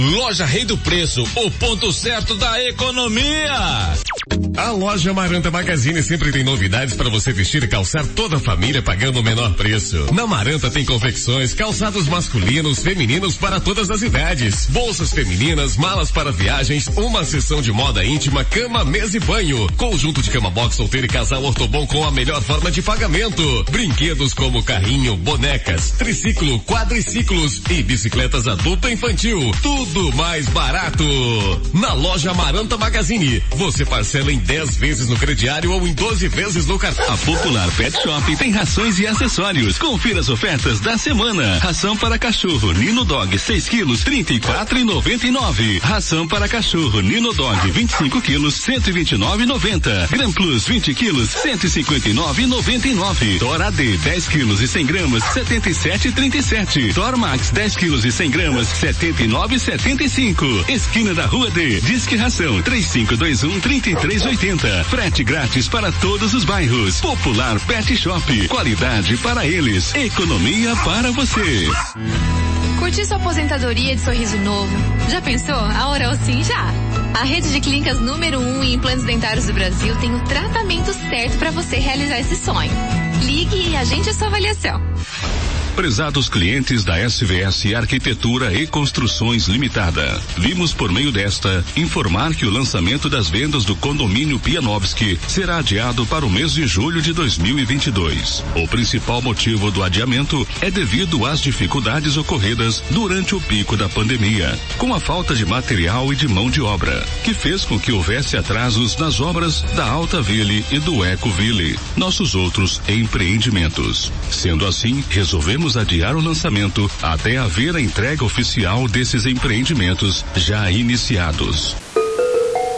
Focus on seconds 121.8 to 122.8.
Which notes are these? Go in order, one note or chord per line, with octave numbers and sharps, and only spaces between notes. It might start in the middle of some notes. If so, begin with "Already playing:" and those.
A4
B4
A#4
F#5